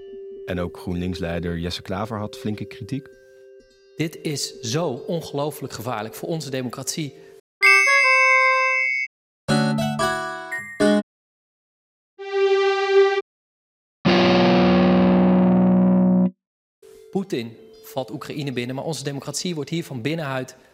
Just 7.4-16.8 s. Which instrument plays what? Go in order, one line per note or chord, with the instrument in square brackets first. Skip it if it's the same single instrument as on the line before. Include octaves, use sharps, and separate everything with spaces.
[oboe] G4 [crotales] C7 C#7 E7
[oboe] C#5
C5
[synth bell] D3 A3 [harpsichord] C#4 D4 F#4
[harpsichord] E5 F#5
[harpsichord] E4 F#4 F#5 [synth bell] D6 G#6
[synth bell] A#6 C7
[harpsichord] G#3 F#4 [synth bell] D4
[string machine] G4
[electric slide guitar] F#3 B3 F4 B4 C#5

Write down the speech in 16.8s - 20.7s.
Poetin valt Oekraïne binnen, maar onze democratie wordt hier van binnenuit